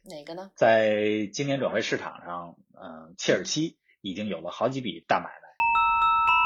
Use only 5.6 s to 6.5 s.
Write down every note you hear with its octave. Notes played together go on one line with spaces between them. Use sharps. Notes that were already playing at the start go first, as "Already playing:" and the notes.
Already playing: A#5 E7
E6
E6
B5 E7